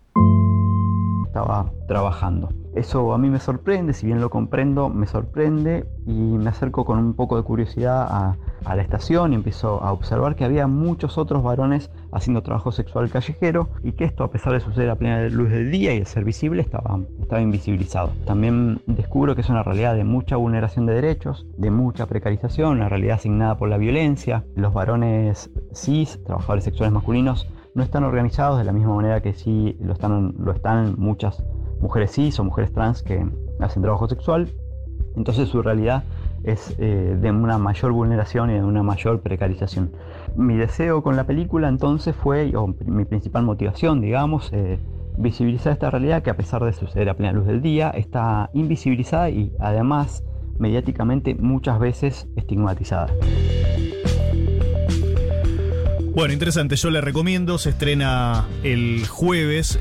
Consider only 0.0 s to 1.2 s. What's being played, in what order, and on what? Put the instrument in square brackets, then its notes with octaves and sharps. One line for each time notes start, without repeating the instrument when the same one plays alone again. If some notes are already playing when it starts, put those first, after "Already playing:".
[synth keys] G2 F3 A3 C6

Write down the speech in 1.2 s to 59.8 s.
estaba trabajando. Eso a mí me sorprende, si bien lo comprendo, me sorprende y me acerco con un poco de curiosidad a, la estación y empiezo a observar que había muchos otros varones haciendo trabajo sexual callejero y que esto, a pesar de suceder a plena luz del día y de ser visible, estaba, estaba invisibilizado. También descubro que es una realidad de mucha vulneración de derechos, de mucha precarización, una realidad asignada por la violencia. Los varones cis, trabajadores sexuales masculinos, no están organizados de la misma manera que sí lo están, lo están muchas mujeres cis o mujeres trans que hacen trabajo sexual. Entonces su realidad es eh, de una mayor vulneración y de una mayor precarización. Mi deseo con la película entonces fue, o mi principal motivación, digamos, eh, visibilizar esta realidad que a pesar de suceder a plena luz del día, está invisibilizada y además mediáticamente muchas veces estigmatizada. Bueno, interesante, yo le recomiendo, se estrena el jueves